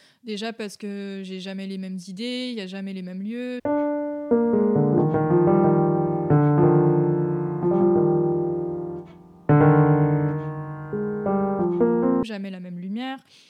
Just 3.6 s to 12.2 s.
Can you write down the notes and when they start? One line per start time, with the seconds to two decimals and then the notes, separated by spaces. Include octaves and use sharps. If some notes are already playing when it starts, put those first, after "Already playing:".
3.65 D4
4.31 A#3
4.53 G#3
4.75 D3
4.92 F3
4.98 D#3
5.14 D#3
5.30 F3
5.47 G3
5.64 D#3
6.30 D3
6.58 F3
6.63 D#3
7.63 F3
7.71 G3
7.81 F3
7.95 D#3
9.49 D3
9.60 D#3
10.93 G#3
11.26 G3
11.59 F3
11.80 A#3
12.03 C4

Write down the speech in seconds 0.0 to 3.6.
Déjà parce que j'ai jamais les mêmes idées, il y a jamais les mêmes lieux,